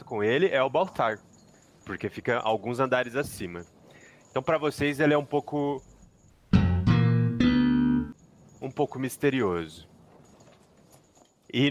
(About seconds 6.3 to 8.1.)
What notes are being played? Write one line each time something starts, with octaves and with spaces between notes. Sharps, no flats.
F2 F#3
A#2 E3 A#3
D2 B3